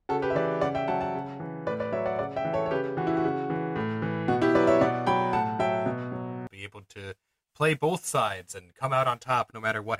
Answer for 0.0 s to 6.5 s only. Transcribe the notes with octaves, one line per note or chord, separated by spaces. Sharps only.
C#3 F#4 A4
G4 B4
E5
E3 B4 D5
C#3 D5 F#5
E5 G5
F#3 F#5 A5
F#5 A5
C#3
E3
A2 B4 D5
B4 D5
F#3 C#5 E5
D5 F#5
C#3 D5 F#5
E5 G5
E3
A4 C#5
C#5
C#3 G4 B4
E3 F#4
E4
F#4
C#3
E3
A2
E3
B2 F#4
E4 G4
F#3 B4 D5
C#5 E5
B2 D5 F#5
F#3 G5 B5
A2 F#5 A5
F#3 E5 G5
B2
F#3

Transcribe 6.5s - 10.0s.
be able to." Play both sides and come out on top no matter what